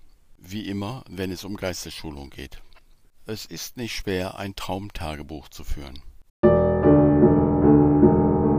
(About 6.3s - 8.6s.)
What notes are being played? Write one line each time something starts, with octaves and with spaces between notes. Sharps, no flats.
E1 D5
D2 D3 A3 D5
E1
D2 D3 A3
E1
D3 A3